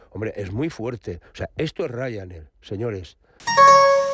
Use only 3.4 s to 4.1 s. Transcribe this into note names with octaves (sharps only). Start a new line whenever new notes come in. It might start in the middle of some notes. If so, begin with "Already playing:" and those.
A#5
C#5
C#5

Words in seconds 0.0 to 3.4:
Hombre, es muy fuerte. O sea, esto es Ryanair, señores